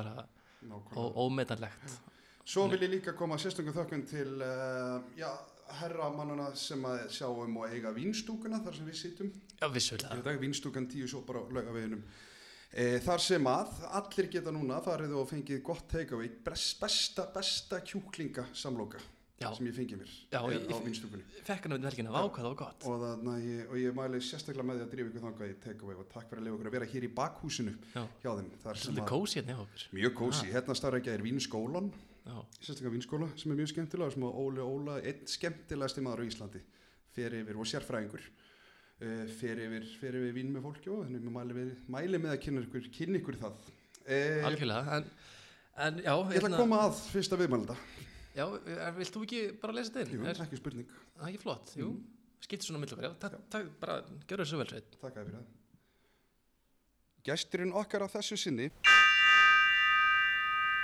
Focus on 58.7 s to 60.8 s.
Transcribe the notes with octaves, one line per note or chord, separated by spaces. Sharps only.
D#6 G6 A6 B6 D7 F7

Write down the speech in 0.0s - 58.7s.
bara ómetanlegt Svo vil ég líka koma sérstöngum þökkun til, uh, já, herramannana sem að sjá um og eiga vínstúkuna þar sem við sittum. Já, vissulega vínstúkan tíu sopar á laugaveginum. E, þar sem að allir geta núna farið og fengið gott takeaway, best- besta, besta kjúklinga samloka Já. sem ég fengið mér Já, er ég- á vínstúkunni. Fekk hann um velkina, vá hvað það var gott Og, þarna, ég, og ég mæli sérstaklega með því að drífa ykkur þangað í takeaway og takk fyrir að lifa ykkur að vera hér í bakhúsinu Já. hjá þeim. Svolítið að, kósi hérna hjá okkur mjög kósi, hérna starfækja er vínskólan, Já, sérstaklega vínskóla sem er mjög skemmtilega sem að Óli Óla, einn skemmtilegasti maður á Íslandi fer yfir og sérfræðingur fer, yfir, fer yfir vín með fólki og þannig mæli, við, mæli með að kynna ykkur, kynna ykkur það. Uh, algjörlega En, en já, Ég ætla að koma að fyrsta viðmælda Já, er, vilt þú ekki bara lesa þetta Jú, inn? Er ekki spurning, það ekki flott? Jú, skiptir svona millu Já, takk, takk, bara, gjör þessu vel sveit takk að fyrir það. Gesturinn okkar á þessu sinni